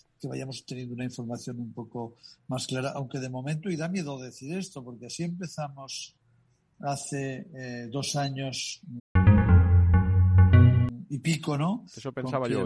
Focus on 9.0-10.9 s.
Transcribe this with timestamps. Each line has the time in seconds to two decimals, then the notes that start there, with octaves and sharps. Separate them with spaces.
9.15 F#2
9.27 G#2
9.38 F#2
9.49 F2
9.94 F#2
10.38 F#2
10.53 B2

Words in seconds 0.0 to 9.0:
que vayamos teniendo una información un poco más clara, aunque de momento, y da miedo decir esto, porque así empezamos hace eh, dos años